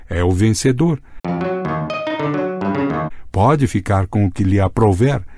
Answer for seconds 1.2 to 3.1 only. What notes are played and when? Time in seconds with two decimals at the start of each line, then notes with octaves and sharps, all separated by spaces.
1.25 F2
1.41 F#3
1.65 D#2
1.90 D#5
2.07 D#4
2.20 D3
2.34 F#3
2.61 G2
2.75 C#3
2.90 D#2